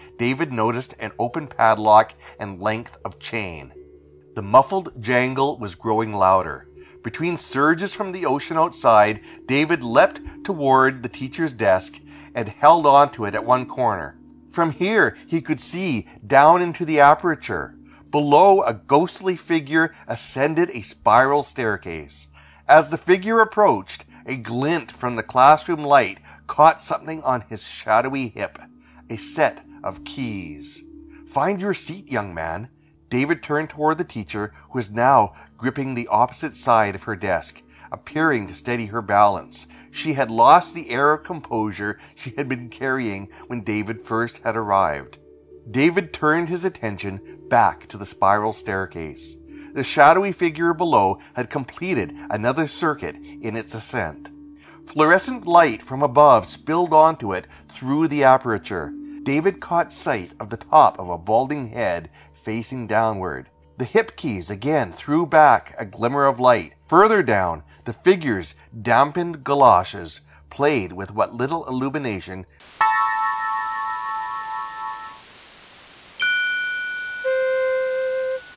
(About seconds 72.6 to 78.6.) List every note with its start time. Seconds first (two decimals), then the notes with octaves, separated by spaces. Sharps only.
72.81 A5 B5 C#6 E6 A6 A#6
76.20 F#6 D7 G7
77.24 C5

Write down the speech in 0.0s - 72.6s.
David noticed an open padlock and length of chain. The muffled jangle was growing louder. Between surges from the ocean outside, David leapt toward the teacher's desk and held on to it at one corner. From here, he could see down into the aperture. Below, a ghostly figure ascended a spiral staircase. As the figure approached, a glint from the classroom light caught something on his shadowy hip a set of keys. Find your seat, young man. David turned toward the teacher, who was now gripping the opposite side of her desk, appearing to steady her balance. She had lost the air of composure she had been carrying when David first had arrived. David turned his attention back to the spiral staircase. The shadowy figure below had completed another circuit in its ascent. Fluorescent light from above spilled onto it through the aperture. David caught sight of the top of a balding head facing downward. The hip keys again threw back a glimmer of light. Further down, the figure's dampened galoshes played with what little illumination